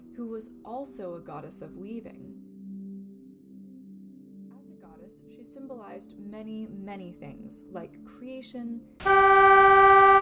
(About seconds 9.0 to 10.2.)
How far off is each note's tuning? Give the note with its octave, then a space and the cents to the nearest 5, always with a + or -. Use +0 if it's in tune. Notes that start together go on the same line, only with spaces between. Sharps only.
G4 +0 G5 -35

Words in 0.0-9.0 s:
who was also a goddess of weaving. Symbolized many, many things like creation,